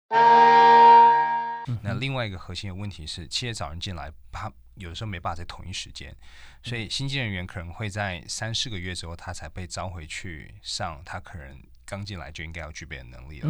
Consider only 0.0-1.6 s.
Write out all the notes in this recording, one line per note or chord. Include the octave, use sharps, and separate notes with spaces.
A#3 G5 A#5